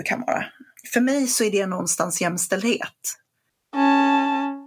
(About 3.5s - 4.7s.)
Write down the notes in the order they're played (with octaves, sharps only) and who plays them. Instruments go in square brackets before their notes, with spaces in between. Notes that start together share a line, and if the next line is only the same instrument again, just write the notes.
[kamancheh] C#4 A5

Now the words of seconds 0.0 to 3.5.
nu kan vara. För mig så är det någonstans jämställdhet.